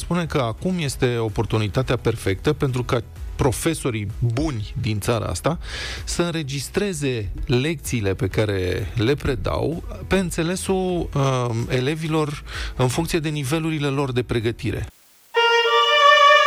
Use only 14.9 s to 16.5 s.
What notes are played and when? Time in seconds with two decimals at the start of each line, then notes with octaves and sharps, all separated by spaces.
15.35 A#4
15.69 D5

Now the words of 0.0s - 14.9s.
spune că acum este oportunitatea perfectă pentru ca profesorii buni din țara asta să înregistreze lecțiile pe care le predau pe înțelesul uh, elevilor în funcție de nivelurile lor de pregătire.